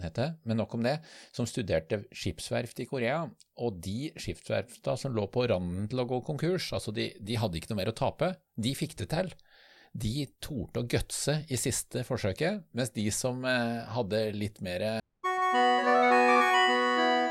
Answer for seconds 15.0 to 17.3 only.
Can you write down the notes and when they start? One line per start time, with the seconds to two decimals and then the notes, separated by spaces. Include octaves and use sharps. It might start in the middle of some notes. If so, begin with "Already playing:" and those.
15.24 F#4 C#6
15.41 C#6
15.53 B3 B5
15.78 C#5
15.82 B3 D5
15.94 E5
16.02 F#5
16.10 F#4 G#5
16.28 D6
16.39 F#4 C#6
16.53 B5
16.68 B3
16.97 E4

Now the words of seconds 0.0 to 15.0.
han het, men nok om det, som studerte skipsverft i Korea. Og de skipsverfta som lå på randen til å gå konkurs, altså de, de hadde ikke noe mer å tape, de fikk det til. de torde å gutse i siste forsøket, mens de som eh, hadde litt mer